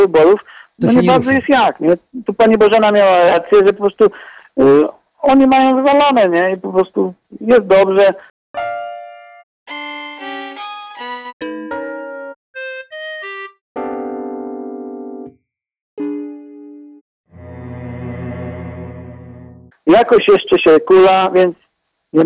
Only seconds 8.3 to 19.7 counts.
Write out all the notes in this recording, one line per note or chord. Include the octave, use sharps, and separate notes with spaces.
D5 F5
D4 C6
C#4 G4
G#5 D#6
B3 B5
A3 D#4 B4 A6
C#4 A#4
C5
D#5
G4
B3 C4 D4 G4 A4 F5
D4 G#4
F2 B2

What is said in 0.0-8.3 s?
wyborów, To no nie nie bardzo jest jak, nie? Tu pani Bożena miała rację, że po prostu y, oni mają wywalone, nie? I po prostu jest dobrze,